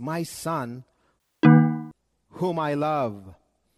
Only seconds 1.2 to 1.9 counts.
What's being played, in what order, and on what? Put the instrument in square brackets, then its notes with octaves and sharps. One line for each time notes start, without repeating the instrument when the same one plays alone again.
[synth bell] D#3 A#3 D#4